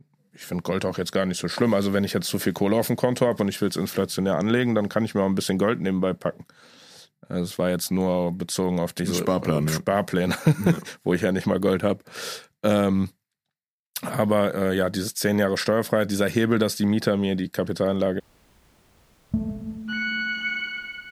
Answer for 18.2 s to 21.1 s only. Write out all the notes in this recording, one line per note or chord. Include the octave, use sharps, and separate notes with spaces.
A3
F#6 C#7